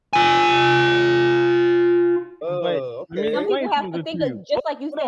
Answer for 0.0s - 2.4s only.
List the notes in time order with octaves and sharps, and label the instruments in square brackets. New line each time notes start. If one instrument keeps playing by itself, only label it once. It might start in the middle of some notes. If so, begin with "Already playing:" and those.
[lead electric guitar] F4 G#5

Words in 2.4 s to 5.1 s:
but Oh, let me okay. Some people have to think of just like you Hold said.